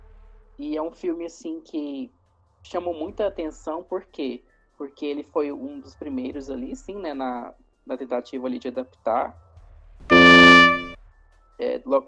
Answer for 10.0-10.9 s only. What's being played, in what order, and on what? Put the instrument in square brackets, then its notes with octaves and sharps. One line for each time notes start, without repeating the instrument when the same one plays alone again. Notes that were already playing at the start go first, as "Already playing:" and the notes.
[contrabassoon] F2 [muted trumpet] D5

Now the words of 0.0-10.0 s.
E é um filme assim que chamou muita atenção, por quê? Porque ele foi um dos primeiros ali, sim, né, na, na tentativa ali de adaptar